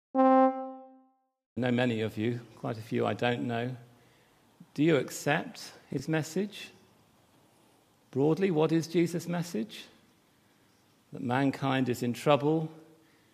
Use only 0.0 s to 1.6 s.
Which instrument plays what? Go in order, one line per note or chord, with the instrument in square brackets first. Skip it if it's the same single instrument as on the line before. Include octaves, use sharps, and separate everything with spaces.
[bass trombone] C4